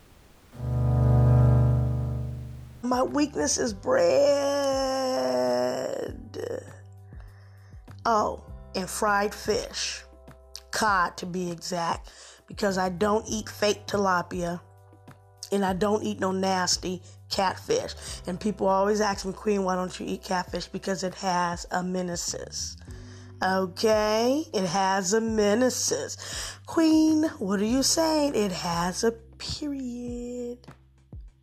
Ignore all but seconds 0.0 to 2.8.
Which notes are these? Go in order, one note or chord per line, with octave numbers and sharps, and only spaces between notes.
D2 B2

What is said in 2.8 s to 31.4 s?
My weakness is bread. Oh, and fried fish, cod to be exact, because I don't eat fake tilapia and I don't eat no nasty catfish. And people always ask me, Queen, why don't you eat catfish? Because it has a menaces. Okay, it has a menaces. Queen, what are you saying? It has a period.